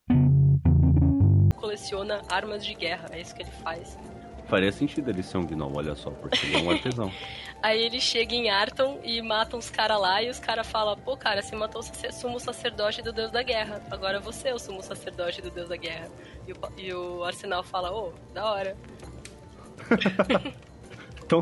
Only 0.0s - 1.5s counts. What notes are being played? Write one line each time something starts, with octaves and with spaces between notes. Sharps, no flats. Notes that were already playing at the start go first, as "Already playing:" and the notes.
F2 C#3 B3
E2 C#3 B3
C4
D4
C#4
G2 D3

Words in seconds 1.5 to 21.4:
coleciona armas de guerra. É isso que ele faz. Faria sentido ele ser um gnomo, olha só, porque ele é um artesão. Aí ele chega em Arton e mata uns caras lá e os caras falam, pô, cara, você matou o sumo sacerdote do deus da guerra. Agora você é o sumo sacerdote do deus da guerra. E o, e o Arsenal fala, ô, da hora. Então